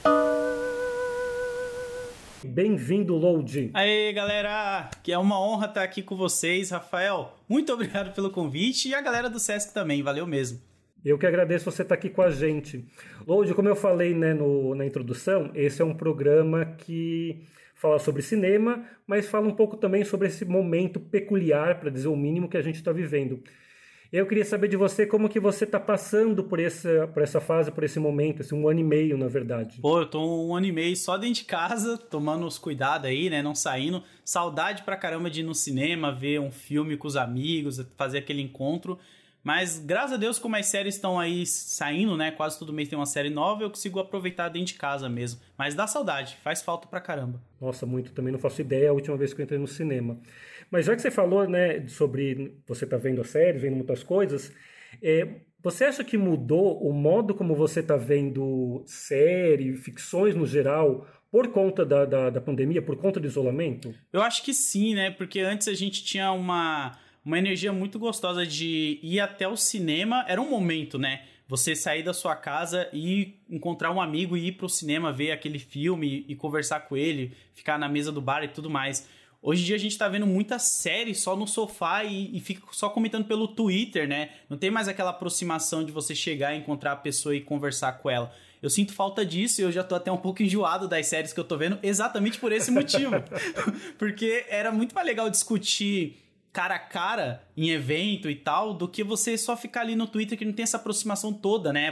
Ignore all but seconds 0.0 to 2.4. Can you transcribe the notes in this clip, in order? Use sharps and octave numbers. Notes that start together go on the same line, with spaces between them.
D4 B4 D#5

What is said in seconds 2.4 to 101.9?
Bem-vindo, Load! Aê, galera! Que é uma honra estar aqui com vocês, Rafael. Muito obrigado pelo convite e a galera do Sesc também, valeu mesmo. Eu que agradeço você estar aqui com a gente. Load, como eu falei né, no, na introdução, esse é um programa que fala sobre cinema, mas fala um pouco também sobre esse momento peculiar, para dizer o mínimo, que a gente está vivendo. Eu queria saber de você como que você está passando por essa, por essa fase, por esse momento, esse um ano e meio, na verdade. Pô, eu tô um ano e meio só dentro de casa, tomando os cuidados aí, né? Não saindo. Saudade pra caramba de ir no cinema, ver um filme com os amigos, fazer aquele encontro. Mas graças a Deus, como as séries estão aí saindo, né? Quase todo mês tem uma série nova, eu consigo aproveitar dentro de casa mesmo. Mas dá saudade, faz falta pra caramba. Nossa, muito, também não faço ideia a última vez que eu entrei no cinema. Mas já que você falou, né, sobre você tá vendo a série, vendo muitas coisas, é, você acha que mudou o modo como você tá vendo série, ficções no geral, por conta da, da, da pandemia, por conta do isolamento? Eu acho que sim, né? Porque antes a gente tinha uma uma energia muito gostosa de ir até o cinema. Era um momento, né? Você sair da sua casa e encontrar um amigo e ir pro cinema ver aquele filme e conversar com ele, ficar na mesa do bar e tudo mais. Hoje em dia a gente tá vendo muita série só no sofá e, e, fica só comentando pelo Twitter, né? Não tem mais aquela aproximação de você chegar e encontrar a pessoa e conversar com ela. Eu sinto falta disso e eu já tô até um pouco enjoado das séries que eu tô vendo exatamente por esse motivo. Porque era muito mais legal discutir cara a cara em evento e tal, do que você só ficar ali no Twitter que não tem essa aproximação toda, né?